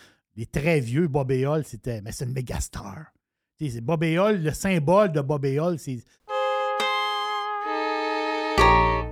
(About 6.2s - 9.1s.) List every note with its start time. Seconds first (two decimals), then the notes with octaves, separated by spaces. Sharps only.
6.30 G#4 C5
6.80 C5 C6
7.65 D#4 A4
8.58 A#1 G4 C#5 A#5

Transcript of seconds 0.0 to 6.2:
les très vieux, Bob et Hall, c'était mais c'est une méga star. Bob et Hall, le symbole de Bob et Hall, c'est